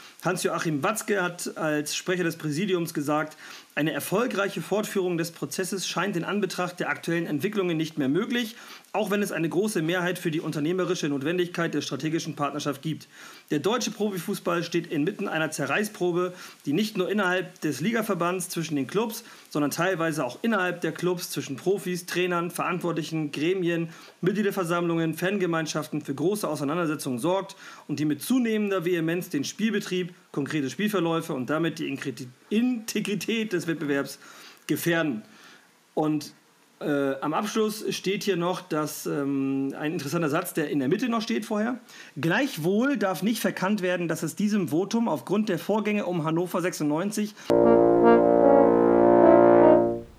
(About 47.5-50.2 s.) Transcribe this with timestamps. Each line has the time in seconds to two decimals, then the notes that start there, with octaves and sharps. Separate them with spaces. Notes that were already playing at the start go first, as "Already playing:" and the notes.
Already playing: A#1 A#2
47.63 A#3
48.02 A#3
48.42 C#4
49.22 E4
49.62 D#4